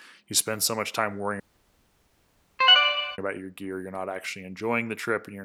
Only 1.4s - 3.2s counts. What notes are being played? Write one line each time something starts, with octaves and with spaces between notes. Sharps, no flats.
C5
F#5
D5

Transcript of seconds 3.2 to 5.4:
about your gear, you're not actually enjoying the trip, and you're